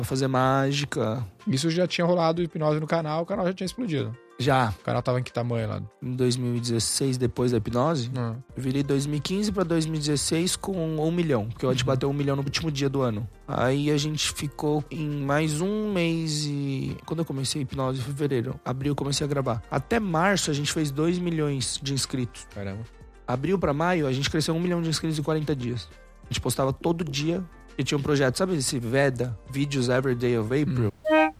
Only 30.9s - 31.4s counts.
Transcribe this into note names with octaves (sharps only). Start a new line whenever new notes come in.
D#4 D#5 G5